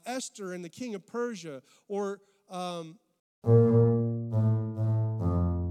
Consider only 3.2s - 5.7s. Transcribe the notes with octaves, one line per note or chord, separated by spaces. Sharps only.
A#2
A2
A2
F2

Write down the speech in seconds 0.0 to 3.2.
Esther and the king of Persia, or um,